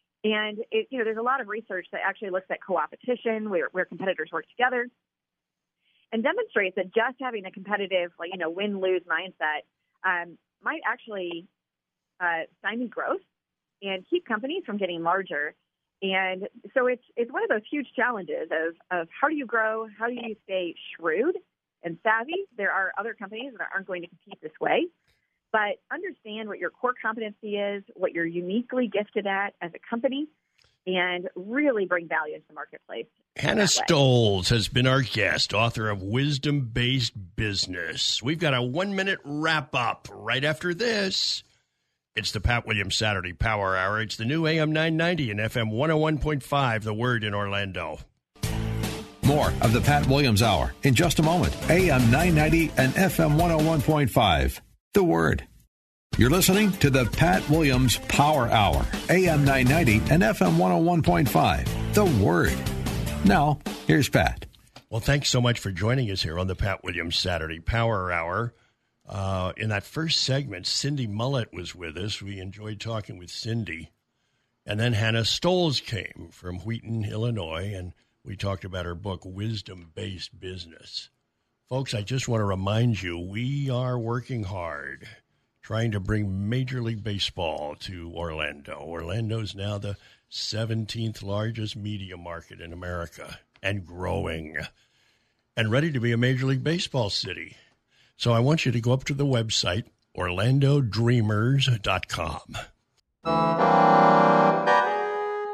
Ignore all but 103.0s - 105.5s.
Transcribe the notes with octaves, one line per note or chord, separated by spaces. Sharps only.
D2 E3 E6
E3 F#3 G3 A#3 C4 D4
F#4 B4 D5 G#5 A#5 G6
G#4